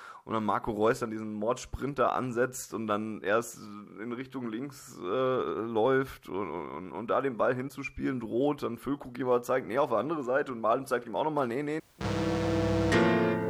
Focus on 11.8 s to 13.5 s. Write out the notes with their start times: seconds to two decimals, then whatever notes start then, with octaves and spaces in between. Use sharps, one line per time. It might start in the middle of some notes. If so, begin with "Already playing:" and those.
12.01 C2 G#2 E3
12.92 F2 A2 C#3 A#3 F4 A#6